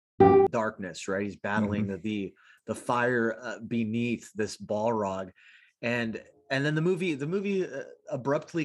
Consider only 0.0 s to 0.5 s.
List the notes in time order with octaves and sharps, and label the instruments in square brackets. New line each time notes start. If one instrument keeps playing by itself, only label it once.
[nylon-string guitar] G4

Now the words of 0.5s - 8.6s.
darkness right? He's battling the, the the fire uh, beneath this balrog. And and then the movie the movie uh, abruptly